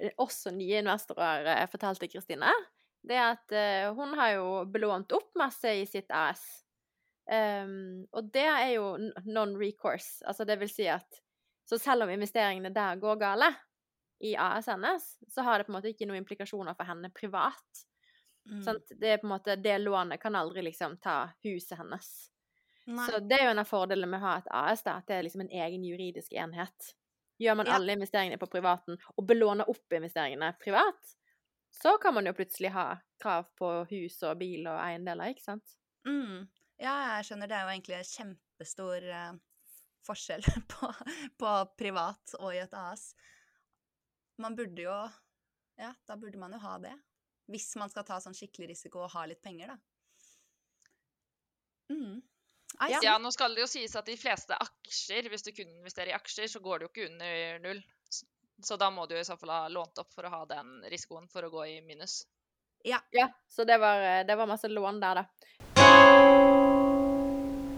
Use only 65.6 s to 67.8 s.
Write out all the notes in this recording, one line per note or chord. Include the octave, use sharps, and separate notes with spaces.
C4 C#4 E4 G#4 F#5